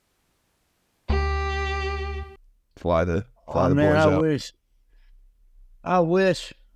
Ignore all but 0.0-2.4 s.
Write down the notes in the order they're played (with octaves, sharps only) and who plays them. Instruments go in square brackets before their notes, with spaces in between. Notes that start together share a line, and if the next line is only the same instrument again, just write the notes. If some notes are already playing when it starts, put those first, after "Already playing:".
[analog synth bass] D2 [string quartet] G4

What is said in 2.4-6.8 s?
fly the fly Oh the man, boys I out. wish. I wish.